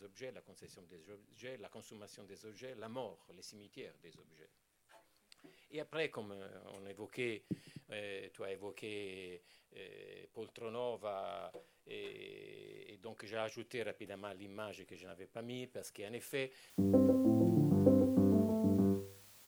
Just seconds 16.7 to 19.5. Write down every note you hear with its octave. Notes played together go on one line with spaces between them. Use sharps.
G2
C4
C4
A2
F3
D3
G2
C4
C4
G2
A3
A3
G2
G2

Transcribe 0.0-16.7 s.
objets, la concession des objets, la consommation des objets, la mort, les cimetières des objets. Et après, comme euh, on évoquait, euh, tu as évoqué euh, Poltronova, et, donc j'ai ajouté rapidement l'image que je n'avais pas mis, parce qu'en effet,